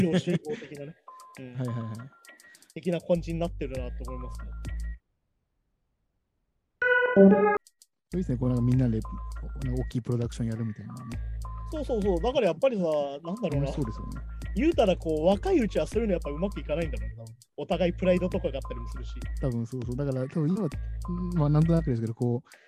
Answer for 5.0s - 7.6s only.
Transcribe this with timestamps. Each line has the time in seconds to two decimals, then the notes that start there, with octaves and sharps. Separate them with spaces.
6.82 B4
7.16 G3
7.31 G#4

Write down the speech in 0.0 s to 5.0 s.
ヒーロー集合的なね、うんはいはいはい。的な感じになってるなと思いますね。